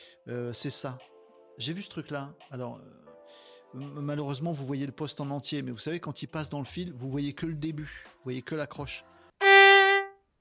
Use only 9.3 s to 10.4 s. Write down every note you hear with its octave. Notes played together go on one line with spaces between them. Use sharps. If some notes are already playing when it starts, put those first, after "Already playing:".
G4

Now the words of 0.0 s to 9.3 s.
C'est ça. J'ai vu ce truc-là. Alors, euh, malheureusement, vous voyez le poste en entier, mais vous savez, quand il passe dans le fil, vous voyez que le début, vous voyez que l'accroche.